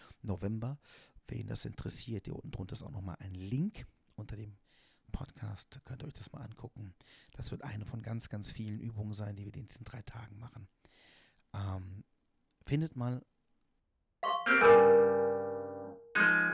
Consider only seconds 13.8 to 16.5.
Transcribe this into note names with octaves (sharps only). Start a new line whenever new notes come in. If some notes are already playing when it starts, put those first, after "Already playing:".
F5 C6 C#6
A#3 C4 G4
G2 C#3 G3 G#4 A#4 G#5
F3 G#3 D#4